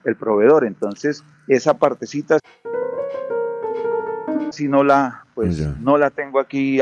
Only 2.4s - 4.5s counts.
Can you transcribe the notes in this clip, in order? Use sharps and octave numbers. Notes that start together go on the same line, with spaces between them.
A#4
B4
C5
C5
C#5
C5
A#4
A4
A#4
A4
A#4
A4
A#4
A4
D#4
D4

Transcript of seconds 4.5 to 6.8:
si no la, pues, no la tengo aquí